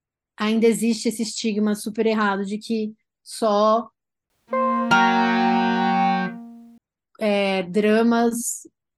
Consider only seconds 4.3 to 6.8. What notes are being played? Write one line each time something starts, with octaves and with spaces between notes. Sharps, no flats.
A#3 C5
F#3 A#4 G5